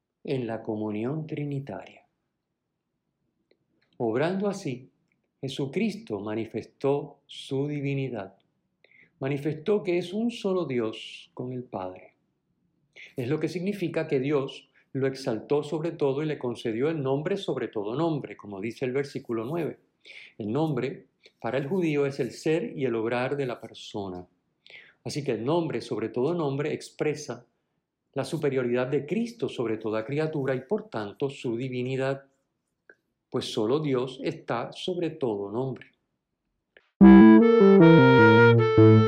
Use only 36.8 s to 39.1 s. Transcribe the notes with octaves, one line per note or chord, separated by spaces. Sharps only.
G3 E4
A3
A#3 A4
G3
E3 A#4
C3
A2
A#2
A4
A2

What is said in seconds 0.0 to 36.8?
en la comunión trinitaria. Obrando así, Jesucristo manifestó su divinidad. Manifestó que es un solo Dios con el Padre. Es lo que significa que Dios lo exaltó sobre todo y le concedió el nombre sobre todo nombre, como dice el versículo 9. El nombre para el judío es el ser y el obrar de la persona. Así que el nombre sobre todo nombre expresa la superioridad de Cristo sobre toda criatura y por tanto su divinidad pues solo Dios está sobre todo nombre.